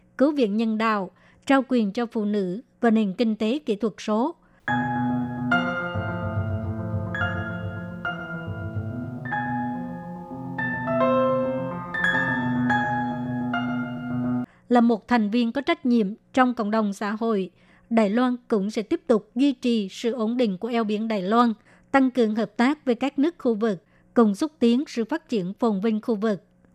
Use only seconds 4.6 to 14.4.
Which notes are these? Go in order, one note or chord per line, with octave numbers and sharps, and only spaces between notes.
B2 G#5 G#6
B2
B2
B2
B2
B2
F3 F5 F6
F3
F3
A2
F3
A2
A2
A2
A2
F3
A2
F3
G#6
A2 F5 F6
A2
F3
A2
F3
F3
E3 F5 F6
E3
E3
A2
A2
A2
B2
B2
B2
A6
B2 G#5 G#6
B2
B2
F3
F3
F3
F3
C3
F3
B2 A5 A6
B2
B2 E5 E6
B2 C5 C6
B2
B2
C3
F3
F3
F3
A6
F3 G#6
C3 A5 A6
B2
B2
B2
B2 G#5 G#6
B2
B2
B2
B2
B2
B2 F5 F6
B2
B2
B2
B2
B2